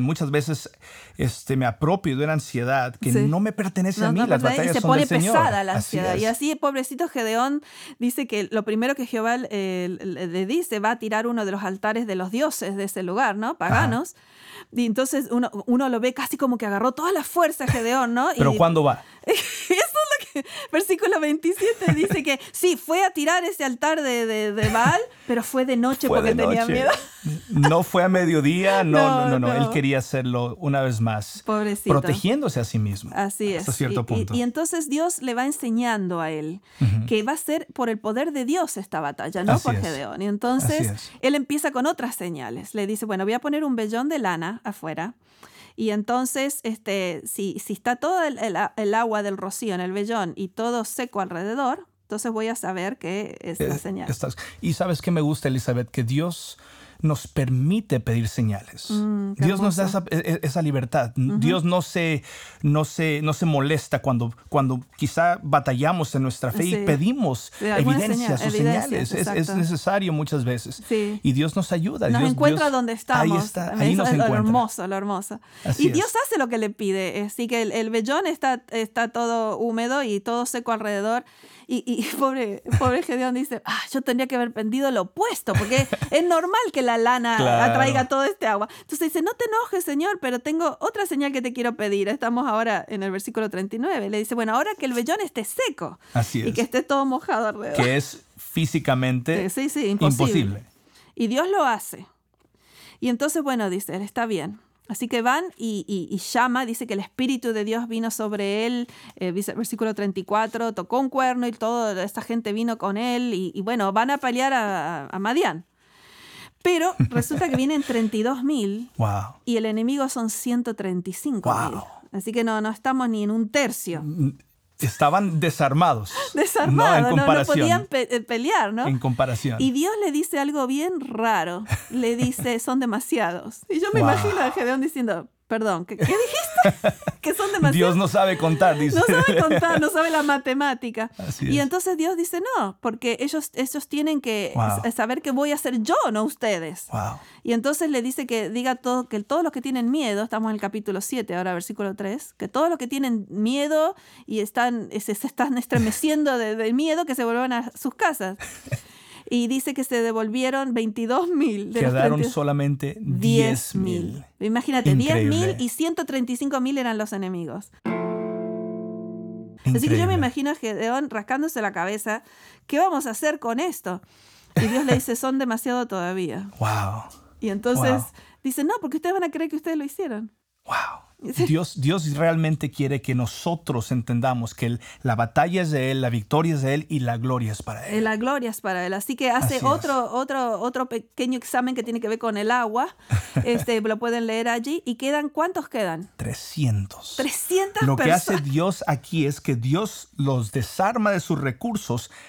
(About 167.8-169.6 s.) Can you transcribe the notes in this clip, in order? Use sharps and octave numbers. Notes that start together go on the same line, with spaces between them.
A2 F3 A3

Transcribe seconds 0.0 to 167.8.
Muchas veces este, me apropio de una ansiedad que no me pertenece a mí. las batallas y se pone pesada la ansiedad. y así, pobrecito Gedeón dice que lo primero que Jehová eh, le dice va a tirar uno de los altares de los dioses de ese lugar, ¿no? Paganos. Y entonces uno, uno, lo ve casi como que agarró toda la fuerza Gedeón, ¿no? Pero ¿cuándo va? Eso es lo que, versículo 27 dice que sí, fue a tirar ese altar de, de, Baal, pero fue de noche porque tenía miedo. No fue a mediodía, no no, no, él quería hacerlo una vez más. Pobrecito. Protegiéndose a sí mismo. Así es. Hasta cierto y, punto. Y, entonces Dios le va enseñando a él que va a ser por el poder de Dios esta batalla, no por Gedeón. Y entonces él empieza con otras señales. Le dice, bueno, voy a poner un vellón de lana afuera y entonces, este, si, si está todo el, agua del rocío en el vellón y todo seco alrededor, entonces voy a saber que es la eh, señal. y sabes que me gusta, Elizabeth, que Dios nos permite pedir señales. Mm, Dios nos da esa, e, e, libertad. Dios no se, no, se, no se molesta cuando, cuando quizá batallamos en nuestra fe y pedimos evidencias o señales. Es, necesario muchas veces. Y Dios nos ayuda. Nos encuentra donde estamos. Ahí está, ahí nos encuentra. Lo hermoso, lo hermoso. y Dios hace lo que le pide. Así que el, el vellón está, está todo húmedo y todo seco alrededor. Y, y pobre, pobre Gedeón dice, ah, yo tendría que haber pendido lo opuesto, porque es normal que la lana atraiga todo este agua. Entonces dice, no te enojes, Señor, pero tengo otra señal que te quiero pedir. Estamos ahora en el versículo 39. Le dice, bueno, ahora que el vellón esté seco y que esté todo mojado alrededor. Que es físicamente imposible. Y Dios lo hace. Y entonces, bueno, dice, él está bien. Así que van y, llama, dice que el Espíritu de Dios vino sobre él, eh, versículo 34, tocó un cuerno y toda esta gente vino con él y, bueno, van a pelear a, a Madián. Pero resulta que vienen 32 mil y el enemigo son 135 mil. Así que no, no estamos ni en un tercio. Estaban desarmados. Desarmados, no, no, podían eh, pelear, ¿no? En comparación. Y Dios le dice algo bien raro. Le dice, son demasiados. Y yo me imagino a Gedeón diciendo, Perdón, ¿qué, dijiste? que son demasiados. Dios no sabe contar, dice. No sabe contar, no sabe la matemática. y entonces Dios dice, no, porque ellos, ellos tienen que saber que voy a ser yo, no ustedes. Y entonces le dice que diga todo, que todos los que tienen miedo, estamos en el capítulo 7, ahora versículo 3, que todos los que tienen miedo y están, se, están estremeciendo del de miedo, que se vuelvan a sus casas y dice que se devolvieron 22 mil. Quedaron solamente 10 mil. Imagínate, 10 mil y 135 mil eran los enemigos.